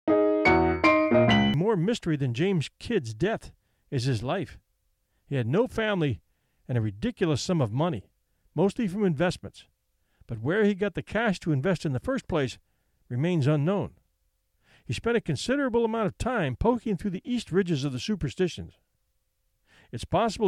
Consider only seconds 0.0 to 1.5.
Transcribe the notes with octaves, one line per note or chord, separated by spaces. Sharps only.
D#4 G#4
E2 F#4 C#7
D#4 C6 C7 D7
A#2 D#5
C#2 B6 F#7